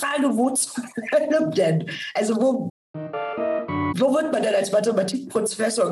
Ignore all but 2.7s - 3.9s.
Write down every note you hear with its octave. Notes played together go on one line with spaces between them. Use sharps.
D#3
A4 D5 F5
A#3 E4 D#5
F#2 D3 B5 C#6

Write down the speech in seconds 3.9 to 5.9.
wo wird man denn als Mathematikprofessor